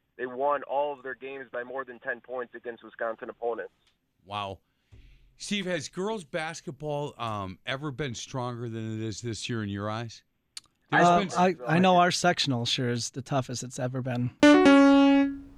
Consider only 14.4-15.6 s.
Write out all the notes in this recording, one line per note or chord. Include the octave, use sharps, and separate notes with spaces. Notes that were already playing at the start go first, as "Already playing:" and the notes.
D4
F#4
C#4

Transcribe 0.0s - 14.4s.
they won all of their games by more than ten points against Wisconsin opponents. Wow. Steve, has girls basketball um, ever been stronger than it is this year in your eyes? Uh, I, I know our sectional sure is the toughest it's ever been.